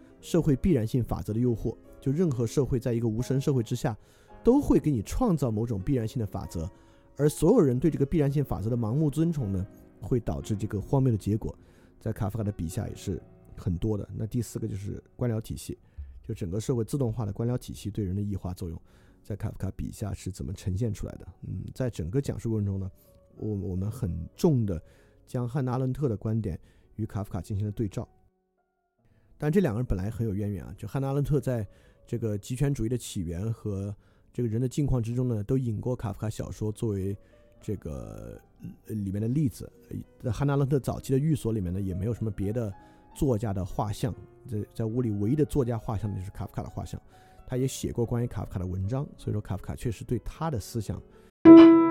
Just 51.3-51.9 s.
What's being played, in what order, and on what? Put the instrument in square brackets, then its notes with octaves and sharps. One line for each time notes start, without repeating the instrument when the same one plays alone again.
[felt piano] E4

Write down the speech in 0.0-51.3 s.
社会必然性法则的诱惑，就任何社会在一个无神社会之下，都会给你创造某种必然性的法则，而所有人对这个必然性法则的盲目遵从呢，会导致这个荒谬的结果，在卡夫卡的笔下也是很多的。那第四个就是官僚体系，就整个社会自动化的官僚体系对人的异化作用，在卡夫卡笔下是怎么呈现出来的？嗯，在整个讲述过程中呢，我我们很重的将汉娜阿伦特的观点与卡夫卡进行了对照。但这两个人本来很有渊源啊，就汉娜·阿伦特在这个极权主义的起源和这个人的境况之中呢，都引过卡夫卡小说作为这个里面的例子。在汉娜·阿伦特早期的寓所里面呢，也没有什么别的作家的画像，在在屋里唯一的作家画像就是卡夫卡的画像。他也写过关于卡夫卡的文章，所以说卡夫卡确实对他的思想